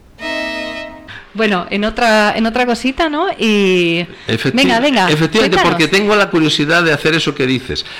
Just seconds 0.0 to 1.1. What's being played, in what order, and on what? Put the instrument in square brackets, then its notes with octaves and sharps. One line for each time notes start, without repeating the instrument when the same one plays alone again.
[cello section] A#3 C4 D#4 [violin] D#5 E5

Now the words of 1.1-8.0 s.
Bueno, en otra, en otra cosita, ¿no? Y Efecti- venga, venga. Efectivamente, cuéntanos. porque tengo la curiosidad de hacer eso que dices.